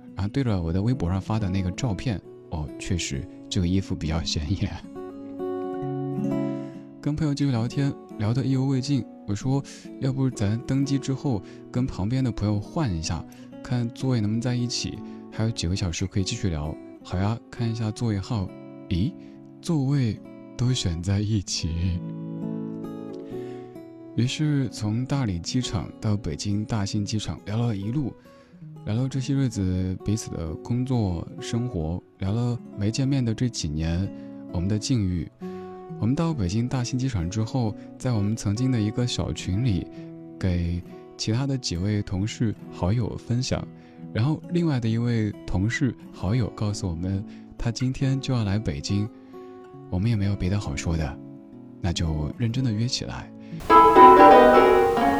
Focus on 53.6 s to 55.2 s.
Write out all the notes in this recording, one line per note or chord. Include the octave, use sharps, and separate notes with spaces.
E4 G#4 A4
C4 E4 F#4 A4 B5
D4 E4 F#4 G4 A#4
B3 G4 B4 D#5
C4 F#4 G#4 A#4
A#3 C#4